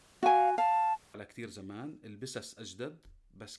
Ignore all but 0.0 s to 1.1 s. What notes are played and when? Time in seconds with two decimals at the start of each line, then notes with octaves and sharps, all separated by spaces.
0.23 F#4 F5 G#5
0.58 F5 A5